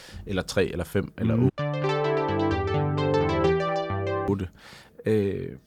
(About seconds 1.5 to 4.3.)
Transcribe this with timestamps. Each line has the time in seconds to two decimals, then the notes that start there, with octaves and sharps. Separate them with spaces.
1.58 D3 D5
1.74 C5
1.82 D3 G4
1.89 A4
2.04 D3 E4
2.17 G4
2.28 G2 E4
2.39 E4
2.51 E2 G4
2.67 A4
2.74 D3
2.97 D3 C5
3.14 A4
3.20 E2
3.29 E4
3.44 E3 G4
3.60 D5
3.67 E3
3.76 D5
3.90 G2
4.07 C5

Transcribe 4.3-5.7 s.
otte. Øh,